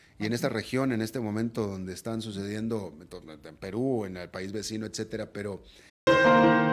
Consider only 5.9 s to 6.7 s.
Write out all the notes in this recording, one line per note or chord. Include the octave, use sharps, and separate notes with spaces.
D#3 C5
A#3
D#3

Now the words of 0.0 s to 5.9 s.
y en esta región, en este momento donde están sucediendo, en Perú, en el país vecino, etcétera, pero